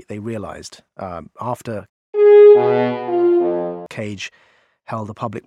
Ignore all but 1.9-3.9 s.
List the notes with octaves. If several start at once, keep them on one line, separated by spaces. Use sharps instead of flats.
G#4
B2
F4
F2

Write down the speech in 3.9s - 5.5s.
Cage held a public